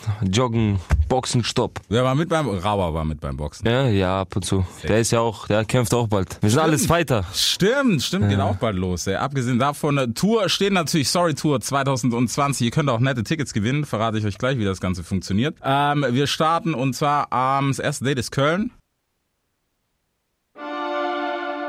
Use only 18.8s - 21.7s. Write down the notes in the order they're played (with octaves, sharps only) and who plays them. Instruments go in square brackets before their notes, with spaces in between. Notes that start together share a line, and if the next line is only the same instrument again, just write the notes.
[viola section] D4 F4 F#5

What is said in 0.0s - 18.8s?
Joggen, Boxen, Stopp. Wer war mit beim, Rauer war mit beim Boxen. Ja, ja, ab und zu. Der ist ja auch, der kämpft auch bald. Wir sind alles Fighter. Stimmt, stimmt, geht auch bald los. Ey. Abgesehen davon, äh, Tour steht natürlich, Sorry Tour 2020. Ihr könnt auch nette Tickets gewinnen, verrate ich euch gleich, wie das Ganze funktioniert. Ähm, wir starten und zwar am, das erste Date ist Köln.